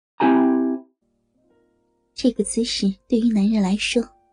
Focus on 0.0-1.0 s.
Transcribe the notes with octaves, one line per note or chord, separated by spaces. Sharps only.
C4 D4 E4 G4 G#5 A#5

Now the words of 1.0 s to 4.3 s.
这个姿势对于男人来说